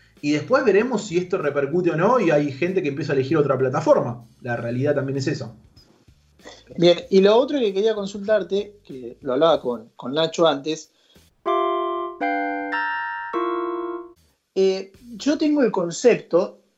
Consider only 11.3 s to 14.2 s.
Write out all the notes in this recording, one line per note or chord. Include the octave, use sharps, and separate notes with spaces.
F4 G4 E5 F5 C6 D6
D4 B4 F5 G5 G6 C7
A#5 E6 F6 G6 A6 A#6
E4 F4 A#4 C#6 E6